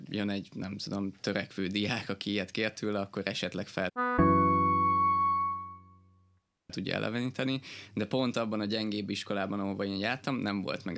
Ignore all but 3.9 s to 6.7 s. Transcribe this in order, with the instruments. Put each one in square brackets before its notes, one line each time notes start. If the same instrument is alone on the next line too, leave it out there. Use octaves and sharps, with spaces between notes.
[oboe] B3
[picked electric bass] F#2 E3 [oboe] C#6